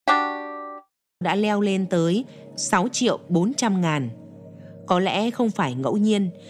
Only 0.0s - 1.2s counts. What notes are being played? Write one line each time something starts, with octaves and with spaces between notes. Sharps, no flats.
D4 F#4 G4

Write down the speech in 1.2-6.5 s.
đã leo lên tới 6 triệu 400 ngàn. Có lẽ không phải ngẫu nhiên,